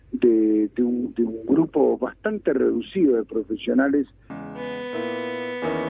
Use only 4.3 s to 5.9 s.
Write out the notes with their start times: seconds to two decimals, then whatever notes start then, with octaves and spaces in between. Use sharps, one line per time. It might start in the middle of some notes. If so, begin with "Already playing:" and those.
Already playing: E2 C#3 G#3
4.57 B3
4.93 A#2 A#3 E4
5.62 E2 D#3 A#3 C#4 E4